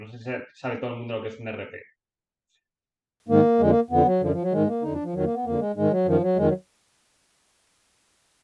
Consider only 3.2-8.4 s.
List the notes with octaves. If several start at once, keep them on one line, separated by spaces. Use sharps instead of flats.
G#2 D#3 A#3
F2 D3 G#3
A#3
F2 D3 B3
F#3
F#2 D3 F3
F3
F#3
G#2 D#3 G#3
A#3
F2 D3 D#4
D4
F3
F2 D#3 F#3
A#3
B3
F2 D3 A#3
G#3
G#2 D#3 G#3
F#3
F#2 D#3 F3
F#3
F2 D#3 G#3
F#3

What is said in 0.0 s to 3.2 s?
No sé si sabe todo el mundo lo que es un RP.